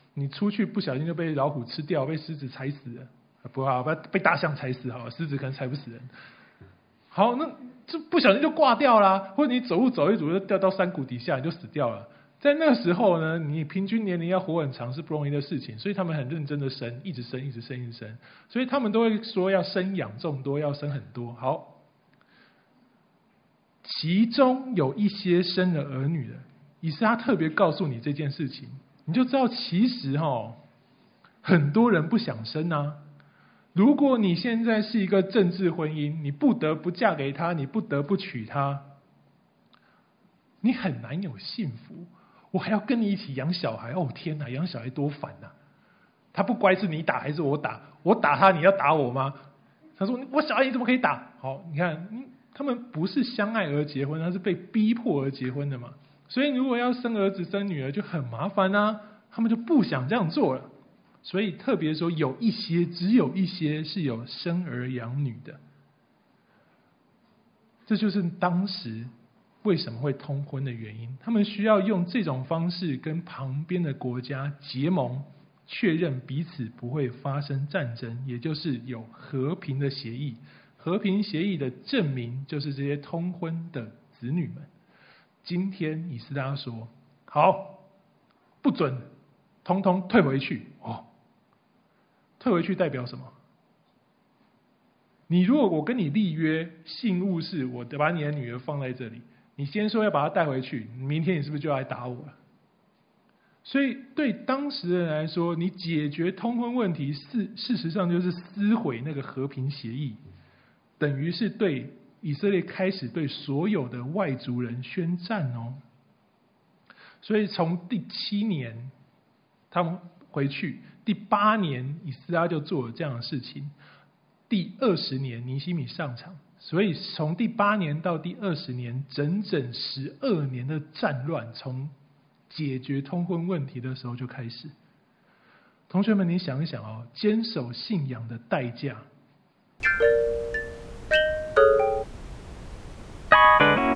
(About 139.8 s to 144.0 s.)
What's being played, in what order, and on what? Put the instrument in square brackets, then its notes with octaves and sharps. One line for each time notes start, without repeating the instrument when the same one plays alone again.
[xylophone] F6 G6 A6 C7 D7 E7
A#4 D5 A6
A6
D#5 G6 A#6 E7 F#7 G7
G#4 A4 C#5 D#6 F6 F#6
G5
[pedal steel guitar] D#5 G#5 B5 C#6
D3 G#3 D4 B4
A#3 C#4 E4 F#4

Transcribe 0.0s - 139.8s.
你出去不小心就被老虎吃掉，被狮子踩死了，不好，被被大象踩死好了，狮子可能踩不死人。好，那这不小心就挂掉了，或者你走路走一走就掉到山谷底下，你就死掉了。在那个时候呢，你平均年龄要活很长是不容易的事情，所以他们很认真的生，一直生，一直生，一直生，所以他们都会说要生养众多，要生很多。好，其中有一些生了儿女的，以斯他特别告诉你这件事情，你就知道其实哈，很多人不想生啊。如果你现在是一个政治婚姻，你不得不嫁给他，你不得不娶她，你很难有幸福。我还要跟你一起养小孩哦！天哪，养小孩多烦呐！他不乖是你打还是我打？我打他，你要打我吗？他说：“我小孩你怎么可以打？”好，你看，他们不是相爱而结婚，他是被逼迫而结婚的嘛。所以如果要生儿子生女儿就很麻烦呐，他们就不想这样做了。所以特别说，有一些，只有一些是有生儿养女的，这就是当时。为什么会通婚的原因？他们需要用这种方式跟旁边的国家结盟，确认彼此不会发生战争，也就是有和平的协议。和平协议的证明就是这些通婚的子女们。今天以斯拉说：“好，不准，通通退回去。”哦，退回去代表什么？你如果我跟你立约，信物是我把你的女儿放在这里。你先说要把他带回去，明天你是不是就要来打我了？所以对当时人来说，你解决通婚问题，事事实上就是撕毁那个和平协议，等于是对以色列开始对所有的外族人宣战哦。所以从第七年他们回去，第八年以斯拉就做了这样的事情，第二十年尼西米上场。所以，从第八年到第二十年，整整十二年的战乱，从解决通婚问题的时候就开始。同学们，你想一想哦，坚守信仰的代价